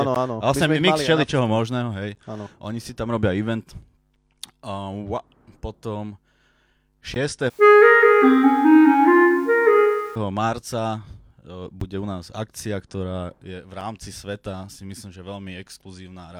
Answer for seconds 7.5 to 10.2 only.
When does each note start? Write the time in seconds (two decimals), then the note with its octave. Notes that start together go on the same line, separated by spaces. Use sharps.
7.61 G#4
7.82 A#4
8.03 G#4
8.23 C4
8.44 C#4
8.65 D#4
8.86 C#4
9.06 F4
9.47 A#4
9.68 G#4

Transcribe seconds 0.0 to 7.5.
áno, áno. A vlastne mix mali aj všeli na- čoho možného, hej. Áno. Oni si tam robia event. A wa- potom 6.